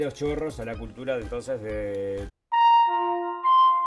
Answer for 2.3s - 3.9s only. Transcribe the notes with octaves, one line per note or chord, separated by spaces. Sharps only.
A#5
F4
C6